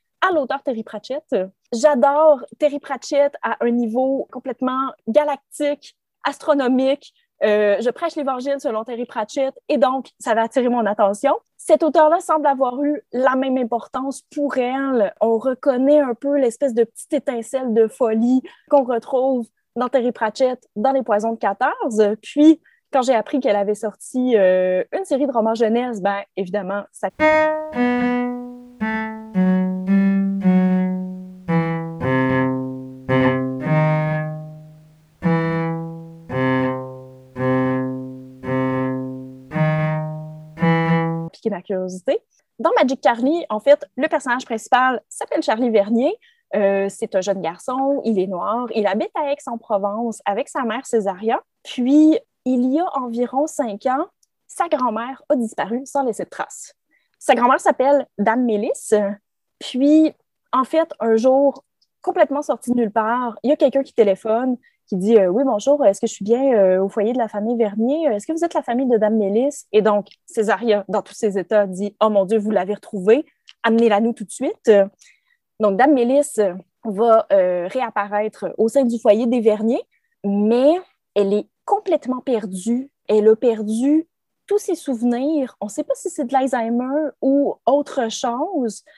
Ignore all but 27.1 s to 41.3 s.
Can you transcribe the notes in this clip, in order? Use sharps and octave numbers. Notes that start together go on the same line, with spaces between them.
D#4
B3
A3
F#3
G3
F#3
E3
C3
C3
D#3
E3
C3
C3
C3
D#3
E3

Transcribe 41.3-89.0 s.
piqué ma curiosité. Dans Magic Charlie, en fait, le personnage principal s'appelle Charlie Vernier. Euh, c'est un jeune garçon, il est noir, il habite à Aix-en-Provence avec sa mère Césaria. Puis, il y a environ cinq ans, sa grand-mère a disparu sans laisser de traces. Sa grand-mère s'appelle Dame Mélis. Puis, en fait, un jour, complètement sorti de nulle part, il y a quelqu'un qui téléphone qui dit euh, Oui, bonjour, est-ce que je suis bien euh, au foyer de la famille Vernier? Est-ce que vous êtes la famille de Dame Mélis? Et donc, Césaria, dans tous ses états, dit Oh mon Dieu, vous l'avez retrouvée, amenez-la nous tout de suite. Donc, Dame Mélis va euh, réapparaître au sein du foyer des Verniers, mais elle est complètement perdue. Elle a perdu tous ses souvenirs, on ne sait pas si c'est de l'Alzheimer ou autre chose.